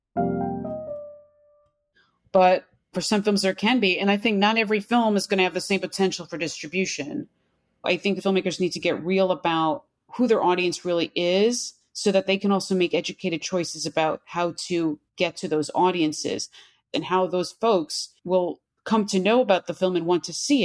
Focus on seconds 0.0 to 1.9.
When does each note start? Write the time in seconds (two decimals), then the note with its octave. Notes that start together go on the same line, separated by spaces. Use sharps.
0.16 F2 C3 G3 A#3 F5
0.41 G5
0.65 D#5
0.87 D5